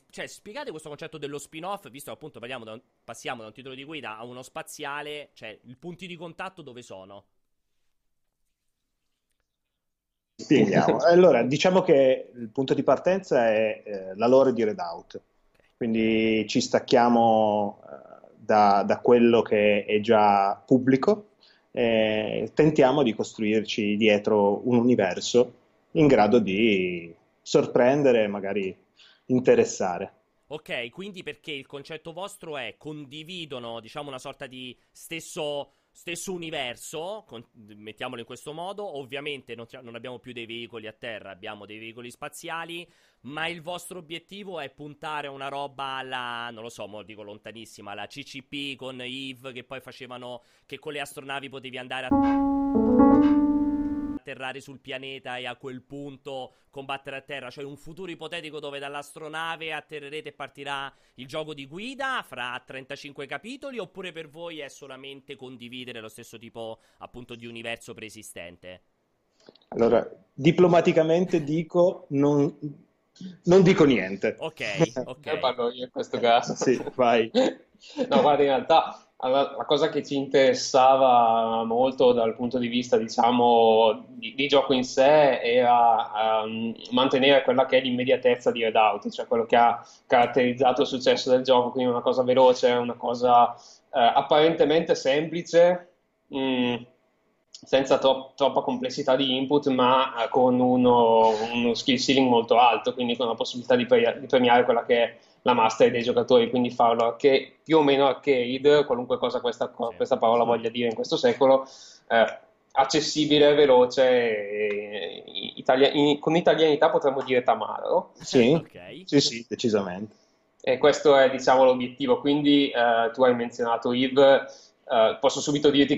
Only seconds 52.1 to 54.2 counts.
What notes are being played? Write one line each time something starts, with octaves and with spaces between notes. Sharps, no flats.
C#4
A3
B3
C#4
D4